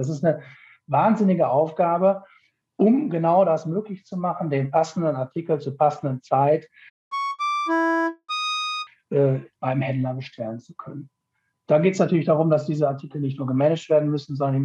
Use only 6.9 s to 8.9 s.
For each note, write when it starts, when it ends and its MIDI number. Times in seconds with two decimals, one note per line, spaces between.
7.13 7.31 85
7.40 7.67 86
7.68 8.06 64
8.30 8.81 87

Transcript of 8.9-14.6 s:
äh, beim Händler bestellen zu können. Dann geht es natürlich darum, dass diese Artikel nicht nur gemanagt werden müssen, sondern die